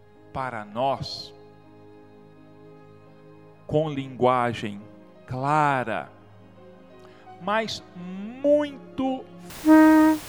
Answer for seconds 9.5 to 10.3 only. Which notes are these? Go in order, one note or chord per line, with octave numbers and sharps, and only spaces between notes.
D#4